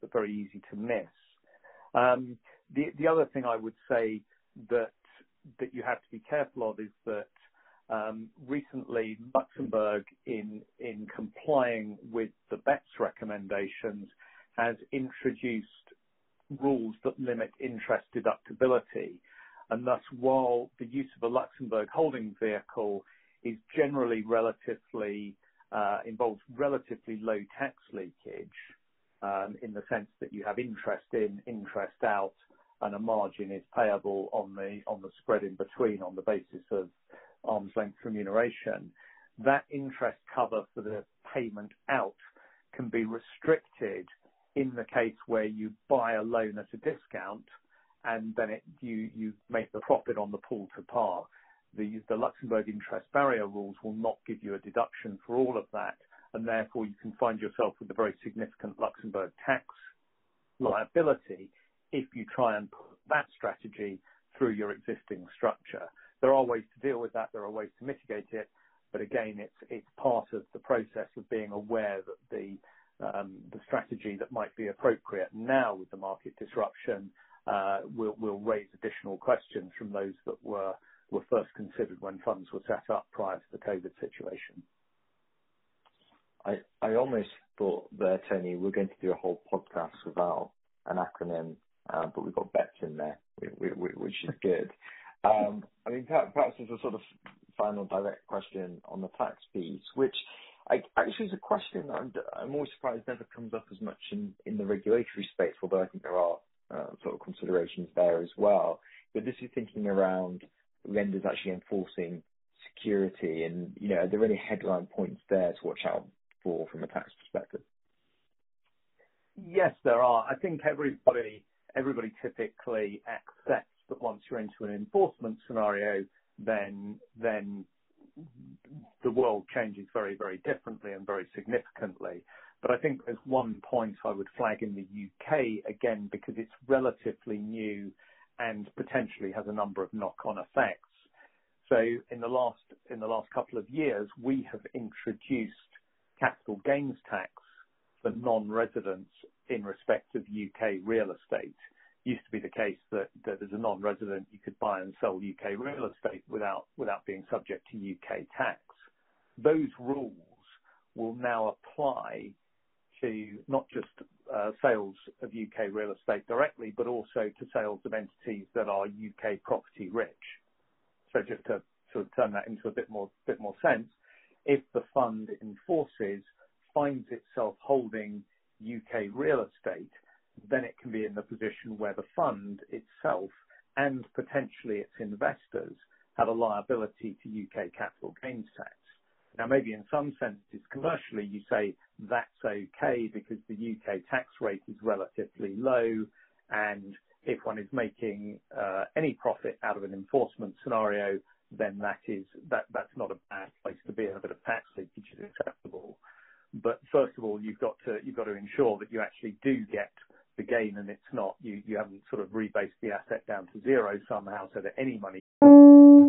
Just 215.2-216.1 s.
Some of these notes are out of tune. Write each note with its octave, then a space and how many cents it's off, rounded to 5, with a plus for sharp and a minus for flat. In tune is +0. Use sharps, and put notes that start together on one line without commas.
D4 -45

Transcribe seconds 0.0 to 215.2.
but very easy to miss. The the other thing I would say that that you have to be careful of is that um recently Luxembourg, in in complying with the BEPS recommendations, has introduced rules that limit interest deductibility. And thus, while the use of a Luxembourg holding vehicle is generally relatively uh involves relatively low tax leakage, Um, in the sense that you have interest in, interest out, and a margin is payable on the on the spread in between on the basis of arm's length remuneration. That interest cover for the payment out can be restricted in the case where you buy a loan at a discount and then you you make the profit on the pull to par. The the Luxembourg interest barrier rules will not give you a deduction for all of that, and therefore you can find yourself with a very significant Luxembourg tax liability if you try and put that strategy through your existing structure. There are ways to deal with that. There are ways to mitigate it. But again, it's it's part of the process of being aware that the the strategy that might be appropriate now with the market disruption uh will will raise additional questions from those that were were first considered when funds were set up prior to the COVID situation. I I almost thought there, Tony, we're going to do a whole podcast without an acronym, but we've got BEPS in there, which is good. Um, I mean, perhaps as a sort of final direct question on the tax piece, which I, actually is a question that I'm I'm always surprised never comes up as much in the regulatory space, although I think there are sort of considerations there as well. But this is thinking around lenders actually enforcing security and you know, are there any headline points there to watch out for from a tax perspective? Yes, there are. I think everybody everybody typically accepts that once you're into an enforcement scenario, then then the world changes very very differently and very significantly. But I think there's one point I would flag in the U.K., again, because it's relatively new and potentially has a number of knock-on effects. So in the last couple of years, we have introduced capital gains tax for non-residents in respect of U.K. real estate. used to be the case that as a non-resident, you could buy and sell U.K. real estate without without being subject to U.K. tax. Those rules will now apply to not just uh, sales of U.K. real estate directly, but also to sales of entities that are U.K. property rich. So just to sort of turn that into a bit more bit more sense, if the fund enforces finds itself holding U.K. real estate, then it can be in the position where the fund itself, and potentially its investors, have a liability to U.K. capital gains tax. Now, maybe in some senses, commercially, you say that's okay because the U.K. tax rate is relatively low, and if one is making uh, any profit out of an enforcement scenario, then that's that that's not a bad place to be, and a bit of tax leakage is acceptable. First of all, you've got to you've got to ensure that you actually do get the gain, and it's not you haven't sort of rebased the asset down to zero somehow so that any money